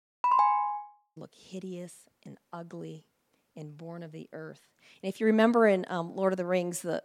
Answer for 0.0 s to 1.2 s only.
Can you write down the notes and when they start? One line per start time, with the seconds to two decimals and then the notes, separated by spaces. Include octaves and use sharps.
0.24 B5
0.32 C6
0.39 G#5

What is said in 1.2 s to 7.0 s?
look hideous and ugly and born of the earth. And if you remember in um, Lord of the Rings, the,